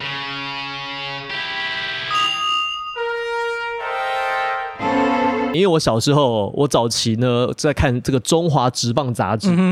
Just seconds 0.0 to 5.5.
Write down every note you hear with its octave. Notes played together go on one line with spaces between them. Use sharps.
C#3
E4 G4
D#6 F7
A#4
A4 A#4 C5 D#5 E5 G5
B3 C#4 A4 C5 F5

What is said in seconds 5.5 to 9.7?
因为我小时候，我早期呢在看这个《中华职棒》杂志，